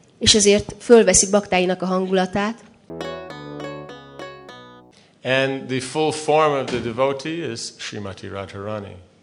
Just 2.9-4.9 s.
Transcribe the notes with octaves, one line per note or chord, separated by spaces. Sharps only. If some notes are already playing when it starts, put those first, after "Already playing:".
Already playing: E2 E3
F#4 C#5
D2 D3 B3
F#4 C#5
C#2 C#3 B3
F#4 C#5
B1 B2 B3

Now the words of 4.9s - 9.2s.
and the full form of the devotee is Srimati Radharani.